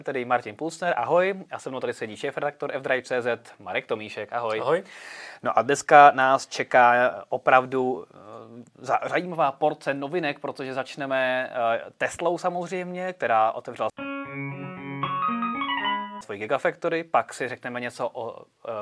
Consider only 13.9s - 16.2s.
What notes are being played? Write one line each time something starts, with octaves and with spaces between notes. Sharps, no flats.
C#4
C#3
F#3
C#3
F#3 C#6
D#6
A#3
D#6
C#4
C#6
B5
A#5
G#3 B5